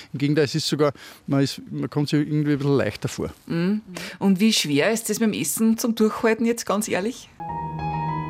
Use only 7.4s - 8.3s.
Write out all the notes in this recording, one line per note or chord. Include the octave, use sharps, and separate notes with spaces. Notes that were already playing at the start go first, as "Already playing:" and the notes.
Already playing: E3 G#5
D#2 A#5
D#2 G#5
A#5
D#3 B5